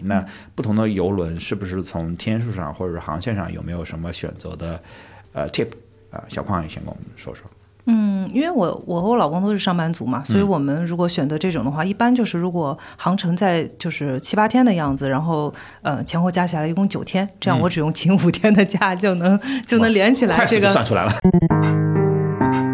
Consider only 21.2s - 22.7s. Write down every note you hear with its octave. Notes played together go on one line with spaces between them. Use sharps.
F#3
F3
E3
G#2 D#3
G3
C3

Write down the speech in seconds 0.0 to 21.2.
那不同的游轮是不是从天数上或者是航线上有没有什么选择的 呃 tip 啊？小矿也先跟我们说说。嗯，因为我我和我老公都是上班族嘛，所以我们如果选择这种的话，一般就是如果航程在就是七八天的样子，然后呃前后加起来一共九天，这样我只用请五天的假就能就能连起来这个算出来了。